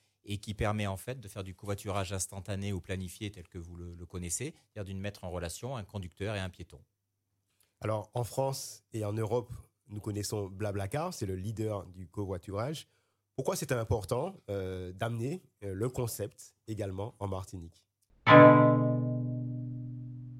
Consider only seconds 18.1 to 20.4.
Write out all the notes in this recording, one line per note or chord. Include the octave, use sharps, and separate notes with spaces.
B2 D3 G#3 E4 A4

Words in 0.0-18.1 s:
et qui permet en fait de faire du covoiturage instantané ou planifié tel que vous le, le connaissez, c'est-à-dire d'une mettre en relation un conducteur et un piéton. Alors, en France et en Europe, nous connaissons Blablacar, c'est le leader du covoiturage. Pourquoi c'est important euh, d'amener euh, le concept également en Martinique?